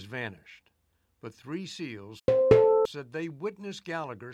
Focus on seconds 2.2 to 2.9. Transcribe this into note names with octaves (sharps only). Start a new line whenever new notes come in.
C5
A4